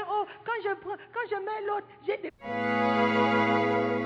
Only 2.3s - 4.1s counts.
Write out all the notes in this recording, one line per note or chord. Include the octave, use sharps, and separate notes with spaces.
A2 B3 G#4 B4 C#5 F5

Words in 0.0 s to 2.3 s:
oh, quand, je prends, quand je mets l'autre, j'ai des